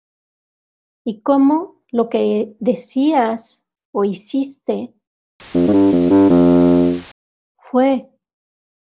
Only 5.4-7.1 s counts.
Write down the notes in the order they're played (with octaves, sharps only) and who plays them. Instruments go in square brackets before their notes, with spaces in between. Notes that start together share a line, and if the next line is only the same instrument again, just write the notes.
[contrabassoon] F2
G#2
G2
F2
G2
F2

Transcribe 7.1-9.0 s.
fue